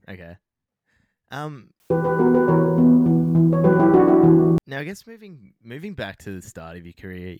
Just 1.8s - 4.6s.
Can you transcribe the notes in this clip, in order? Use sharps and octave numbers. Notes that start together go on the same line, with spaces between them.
E3 G4 B4
G4 B4
B3 F#4 A#4
G4 B4
E3 A#4 C#5
B3
E3
E3
C#5
F#3 G4 B4
E4 G4
F#3 D4 F#4
E4 G4
E3